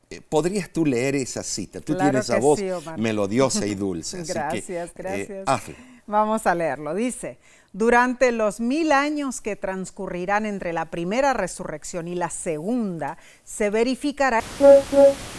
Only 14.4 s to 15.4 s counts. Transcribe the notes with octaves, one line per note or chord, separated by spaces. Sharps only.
C#4
C#4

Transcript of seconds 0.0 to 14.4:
Eh, ¿Podrías tú leer esa cita? Tú tienes esa voz melodiosa y dulce. gracias, gracias. Vamos a leerlo. Dice, durante los mil años que transcurrirán entre la primera resurrección y la segunda, se verificará